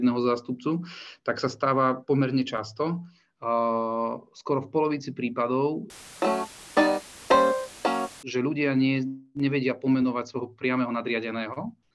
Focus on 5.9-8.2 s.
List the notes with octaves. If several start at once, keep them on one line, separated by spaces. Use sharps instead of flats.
F#3 A3 C#4
D#3 G3 B3 D#4 D5
G3 A#3 C#4 C5
F#3 A#3 C#4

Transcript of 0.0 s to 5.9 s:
jedného zástupcu, tak sa stáva pomerne často, skoro v polovici prípadov,